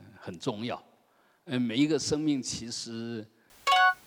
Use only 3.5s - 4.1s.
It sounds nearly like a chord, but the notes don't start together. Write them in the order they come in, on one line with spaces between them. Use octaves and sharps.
C#5 F#5 F#6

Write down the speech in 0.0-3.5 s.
很重要。嗯，每一个生命其实